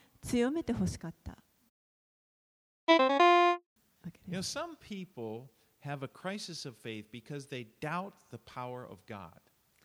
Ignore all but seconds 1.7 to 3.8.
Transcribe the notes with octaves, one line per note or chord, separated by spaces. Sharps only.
E4
C4
C#4
F4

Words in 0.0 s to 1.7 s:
強めてほしかった